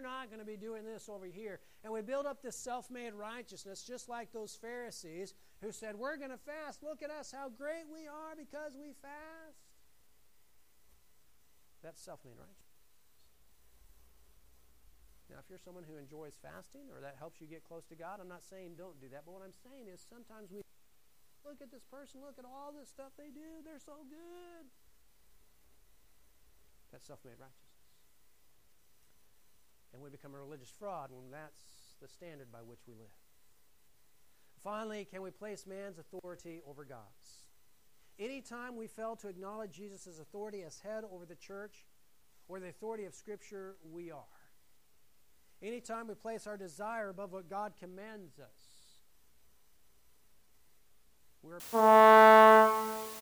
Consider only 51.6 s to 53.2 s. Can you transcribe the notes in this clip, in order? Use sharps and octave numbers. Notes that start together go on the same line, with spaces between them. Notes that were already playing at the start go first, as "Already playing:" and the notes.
A3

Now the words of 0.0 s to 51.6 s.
not going to be doing this over here. And we build up this self made righteousness, just like those Pharisees who said, We're going to fast. Look at us, how great we are because we fast. That's self made righteousness. Now, if you're someone who enjoys fasting or that helps you get close to God, I'm not saying don't do that. But what I'm saying is sometimes we Look at this person. Look at all this stuff they do. They're so good. That's self made righteousness. And we become a religious fraud when that's the standard by which we live. Finally, can we place man's authority over God's? Anytime we fail to acknowledge Jesus' authority as head over the church or the authority of Scripture, we are. Anytime we place our desire above what God commands us, we're